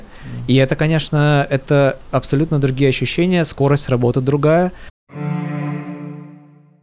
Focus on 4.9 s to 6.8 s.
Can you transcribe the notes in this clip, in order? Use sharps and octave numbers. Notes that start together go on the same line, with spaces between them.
D3 F3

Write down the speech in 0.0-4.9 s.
Mm. И это, конечно, это абсолютно другие ощущения, скорость работы другая.